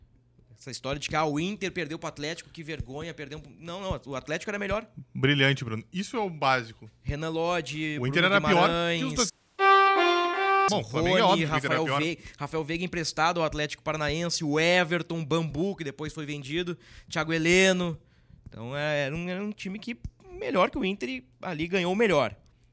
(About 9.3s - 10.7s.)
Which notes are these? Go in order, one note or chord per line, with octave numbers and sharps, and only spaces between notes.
G4
F4
G4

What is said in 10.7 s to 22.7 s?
Bom, o Rony, é óbvio o Rafael. Veiga, Rafael Veiga emprestado ao Atlético Paranaense, o Everton, Bambu, que depois foi vendido, Thiago Heleno. Então é, era um, era um time que melhor que o Inter e ali ganhou o melhor.